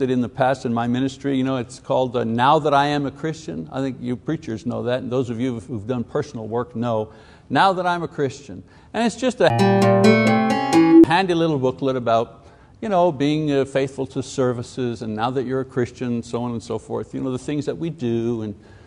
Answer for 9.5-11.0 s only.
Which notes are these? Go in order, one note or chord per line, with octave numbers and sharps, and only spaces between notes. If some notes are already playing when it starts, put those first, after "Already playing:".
Already playing: A#2
G3
A#2
A3
C3
C#4
E3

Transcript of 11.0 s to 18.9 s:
handy little booklet about you know, being uh, faithful to services, and now that you're a Christian, so on and so forth. You know, the things that we do, and